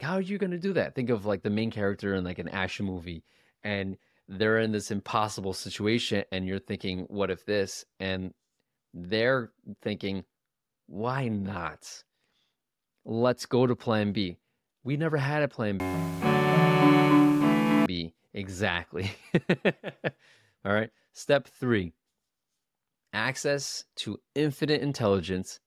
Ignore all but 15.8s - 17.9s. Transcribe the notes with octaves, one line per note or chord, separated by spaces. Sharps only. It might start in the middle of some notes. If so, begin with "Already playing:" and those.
Already playing: F#2
E3
D3 F#3 A3
E3
D4
D4
E3 A3 D4
D4